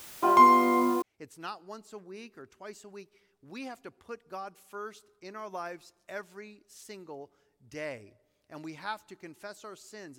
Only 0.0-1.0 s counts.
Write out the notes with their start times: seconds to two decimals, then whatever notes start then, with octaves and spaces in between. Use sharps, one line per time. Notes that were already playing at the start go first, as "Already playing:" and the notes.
0.22 G3 F4 E5
0.37 B3 C6